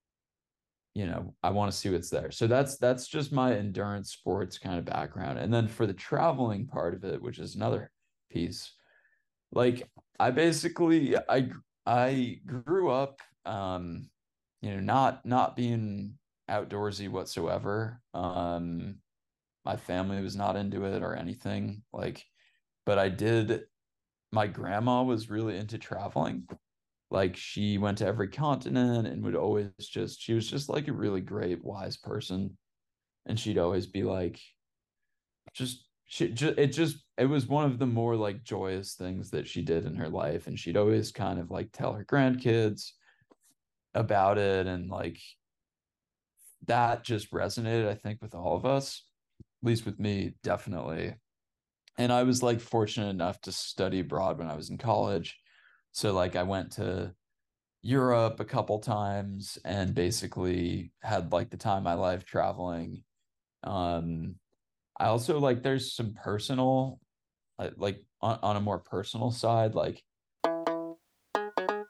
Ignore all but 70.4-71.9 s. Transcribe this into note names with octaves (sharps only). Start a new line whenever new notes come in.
E3
E3
G#3
F#3
G#3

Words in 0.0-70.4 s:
you know, I want to see what's there. So that's that's just my endurance sports kind of background. And then for the traveling part of it, which is another piece, like I basically I I grew up um you know not not being outdoorsy whatsoever. Um my family was not into it or anything like but I did my grandma was really into traveling like she went to every continent and would always just she was just like a really great wise person. And she'd always be like just she just it just it was one of the more like joyous things that she did in her life. And she'd always kind of like tell her grandkids about it. And like that just resonated i think with all of us at least with me definitely. And i was like fortunate enough to study abroad when i was in college so like I went to Europe a couple times and basically had like the time of my life traveling. Um I also like there's some personal like on, on a more personal side like